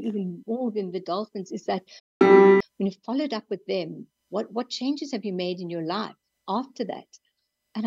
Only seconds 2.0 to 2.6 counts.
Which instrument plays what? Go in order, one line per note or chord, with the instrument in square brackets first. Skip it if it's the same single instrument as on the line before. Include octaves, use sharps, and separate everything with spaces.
[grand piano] G3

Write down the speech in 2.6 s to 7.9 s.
when you followed up with them, what, what changes have you made in your life after that? And